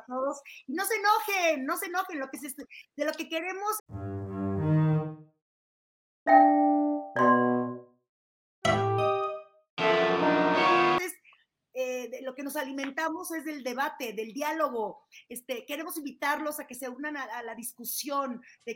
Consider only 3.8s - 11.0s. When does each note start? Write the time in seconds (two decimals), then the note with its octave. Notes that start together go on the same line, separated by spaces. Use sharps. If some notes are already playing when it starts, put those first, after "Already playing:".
3.92 G2
4.25 G2
4.62 D#3
6.27 D4 E5 G5
7.16 B2 D5 C6
8.65 A2 G4 E5
8.98 D#5 D#6
9.79 F#2 F3 A4 E5
10.20 D4 D#4
10.55 D#3 B3 F4 C#5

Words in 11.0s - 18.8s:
es eh, de lo que nos alimentamos es del debate, del diálogo. Este, queremos invitarlos a que se unan a, la discusión de